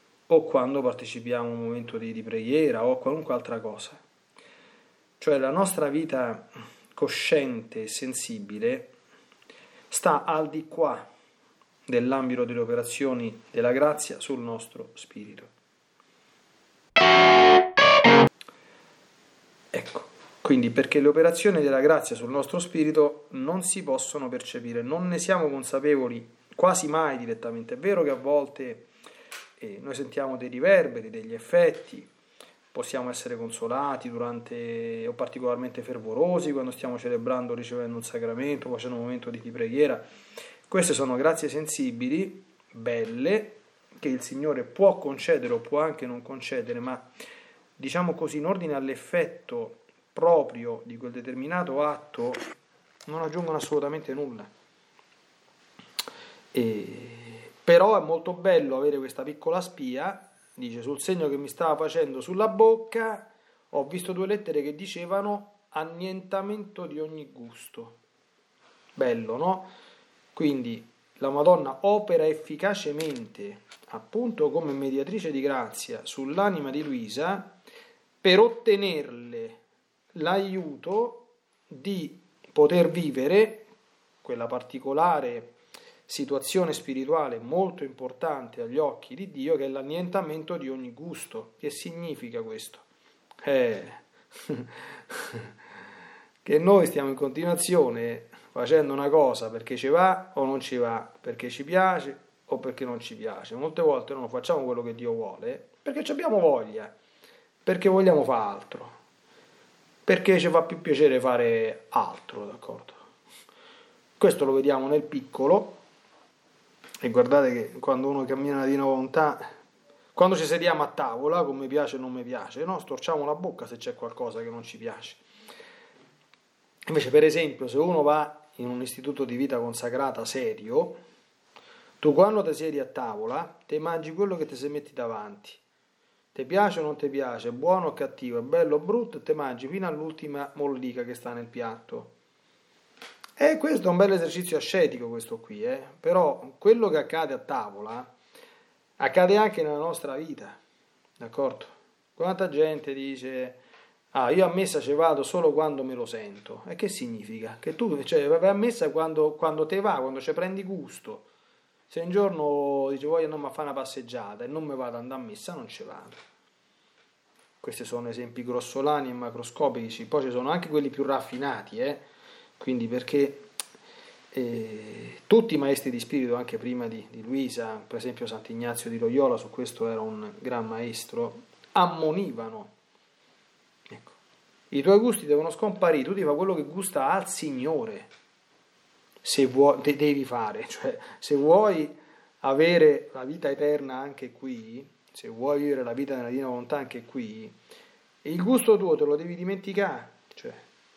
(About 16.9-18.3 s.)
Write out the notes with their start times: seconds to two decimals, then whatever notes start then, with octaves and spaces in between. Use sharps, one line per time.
16.98 F#4 E5
17.78 C#5 D5
18.05 C#3 A#3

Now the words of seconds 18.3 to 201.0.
Ecco, quindi perché le operazioni della grazia sul nostro spirito non si possono percepire, non ne siamo consapevoli quasi mai direttamente. È vero che a volte eh, noi sentiamo dei riverberi, degli effetti, possiamo essere consolati durante o particolarmente fervorosi quando stiamo celebrando, ricevendo un sacramento, facendo un momento di preghiera. Queste sono grazie sensibili, belle, che il Signore può concedere o può anche non concedere, ma diciamo così, in ordine all'effetto proprio di quel determinato atto, non aggiungono assolutamente nulla. E, però è molto bello avere questa piccola spia, dice sul segno che mi stava facendo sulla bocca, ho visto due lettere che dicevano annientamento di ogni gusto. Bello, no? Quindi la Madonna opera efficacemente, appunto come mediatrice di grazia, sull'anima di Luisa per ottenerle l'aiuto di poter vivere quella particolare situazione spirituale molto importante agli occhi di Dio che è l'annientamento di ogni gusto. Che significa questo? Eh, che noi stiamo in continuazione facendo una cosa perché ci va o non ci va, perché ci piace o perché non ci piace. Molte volte non facciamo quello che Dio vuole perché abbiamo voglia perché vogliamo fare altro, perché ci fa più piacere fare altro, d'accordo? Questo lo vediamo nel piccolo e guardate che quando uno cammina di volontà, quando ci sediamo a tavola, come piace o non mi piace, no? storciamo la bocca se c'è qualcosa che non ci piace. Invece, per esempio, se uno va in un istituto di vita consacrata serio, tu quando ti siedi a tavola, ti mangi quello che ti si metti davanti ti piace o non ti piace, buono o cattivo, bello o brutto, te mangi fino all'ultima mollica che sta nel piatto. E questo è un bel esercizio ascetico questo qui, eh? però quello che accade a tavola accade anche nella nostra vita, d'accordo? Quanta gente dice, ah io a messa ci vado solo quando me lo sento, e che significa? Che tu cioè, vai a messa quando, quando te va, quando ci prendi gusto, se un giorno dice voglio andare a fare una passeggiata e non mi vado ad andare a messa, non ci vado. Questi sono esempi grossolani e macroscopici, poi ci sono anche quelli più raffinati, eh? Quindi perché eh, tutti i maestri di spirito, anche prima di, di Luisa, per esempio Sant'Ignazio di Loyola, su questo era un gran maestro, ammonivano. Ecco. I tuoi gusti devono scomparire, tu devi fare quello che gusta al Signore se vuoi, de- devi fare, cioè se vuoi avere la vita eterna anche qui, se vuoi vivere la vita nella divina volontà anche qui, il gusto tuo te lo devi dimenticare, cioè